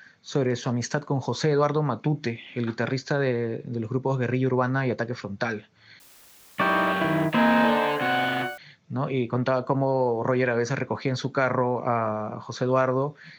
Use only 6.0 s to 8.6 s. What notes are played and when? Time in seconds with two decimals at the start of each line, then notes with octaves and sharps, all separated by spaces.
6.60 F#2 D#4 E4 G4 D5 C#6 G6
7.01 D#3 E4
7.34 E3 A#3 C4 D#4 C5 G#5
7.64 D4 A4 D5
8.01 C3 F#4 F#5